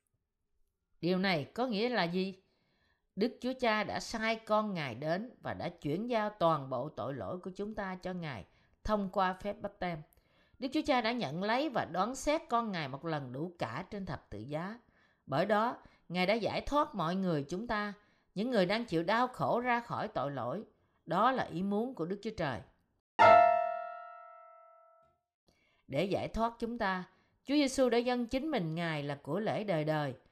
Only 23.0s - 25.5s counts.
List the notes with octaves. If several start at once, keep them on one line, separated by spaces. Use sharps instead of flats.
E5 F5 A5 A#5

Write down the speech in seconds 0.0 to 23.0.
Điều này có nghĩa là gì? Đức Chúa Cha đã sai con Ngài đến và đã chuyển giao toàn bộ tội lỗi của chúng ta cho Ngài thông qua phép bắp tem. Đức Chúa Cha đã nhận lấy và đoán xét con Ngài một lần đủ cả trên thập tự giá. Bởi đó, Ngài đã giải thoát mọi người chúng ta, những người đang chịu đau khổ ra khỏi tội lỗi. Đó là ý muốn của Đức Chúa Trời.